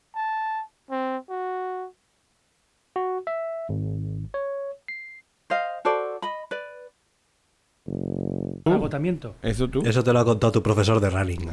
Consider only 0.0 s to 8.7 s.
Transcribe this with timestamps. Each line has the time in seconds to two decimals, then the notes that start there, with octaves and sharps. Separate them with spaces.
0.15 A5
0.91 C4
1.30 F#4
2.96 F#4
3.27 E5
3.69 G#1
4.34 C#5
4.88 C7
5.50 C5 D#5 F5
5.85 F#4 A4 C5 D5
6.22 D#5 B5
6.51 B4 D5
7.87 F#1